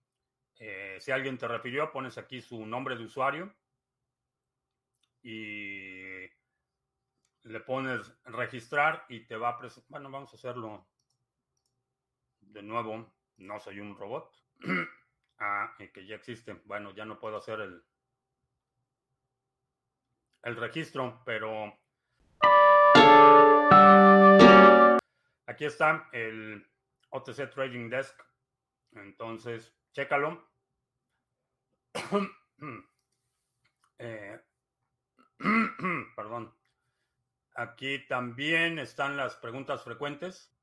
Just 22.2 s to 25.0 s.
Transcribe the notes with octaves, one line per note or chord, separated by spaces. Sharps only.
D5 B5
D4 G#4 A4 C#5 F5
G3 F#5 E6
A#3 C#4 F#4